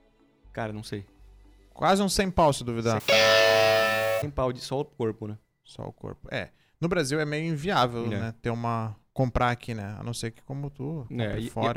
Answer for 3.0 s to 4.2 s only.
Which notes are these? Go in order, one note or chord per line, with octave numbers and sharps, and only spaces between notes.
C#5 E5